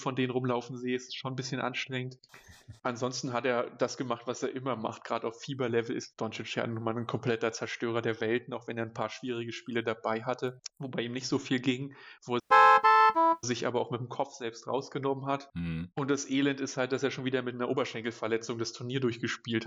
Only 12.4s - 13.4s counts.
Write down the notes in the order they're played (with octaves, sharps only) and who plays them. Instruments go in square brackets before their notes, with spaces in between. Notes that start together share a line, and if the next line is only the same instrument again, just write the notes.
[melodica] A4 C5 G#5 C6
A4 A5 C6
E4